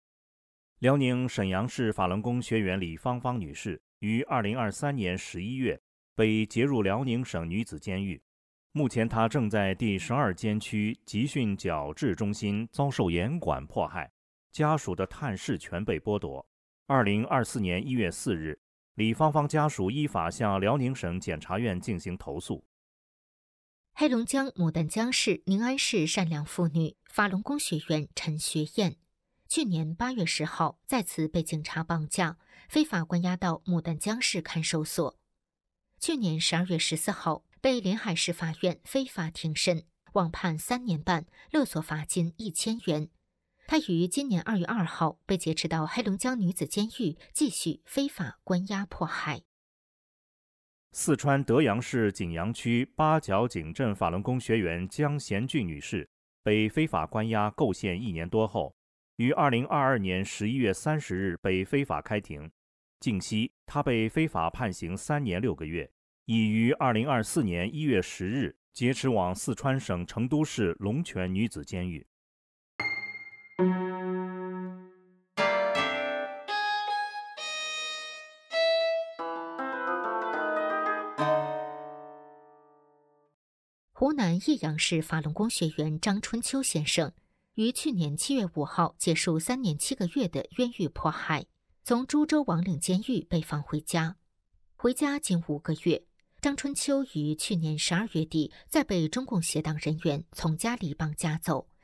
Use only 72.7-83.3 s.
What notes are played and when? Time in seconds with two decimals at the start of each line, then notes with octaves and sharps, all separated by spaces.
72.80 C7
73.59 F#3
75.37 G3 A#3 E4 F4 D5
75.75 C4 D4 G4 A4 E5
76.48 G#4
76.89 G#5
77.38 D#5
78.51 E5
79.19 E3
79.36 A5
79.58 C4
79.72 B4
79.87 F3
80.04 A3
80.22 B4
80.33 D#3
80.56 D#5
80.70 G4
80.86 G#4
81.18 D3 D#4 D#5 F#5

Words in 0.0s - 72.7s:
辽宁沈阳市法轮功学员李芳芳女士于二零二三年十一月被劫入辽宁省女子监狱，目前她正在第十二监区集训矫治中心遭受严管迫害，家属的探视权被剥夺。二零二四年一月四日。李芳芳家属依法向辽宁省检察院进行投诉。黑龙江牡丹江市宁安市善良妇女法轮功学员陈学燕，去年八月十号再次被警察绑架，非法关押到牡丹江市看守所。去年十二月十四号被临海市法院非法庭审，网判三年半，勒索罚金一千元。他于今年二月二号被劫持到黑龙江女子监狱，继续非法关押迫害。四川德阳市景阳区八角井镇法轮功学员江贤俊女士被非法关押构陷一年多后，于二零二二年十一月三十日被非法开庭。近期，她被非法判刑三年六个月，已于二零二四年一月十日劫持往四川省成都市龙泉女子监狱。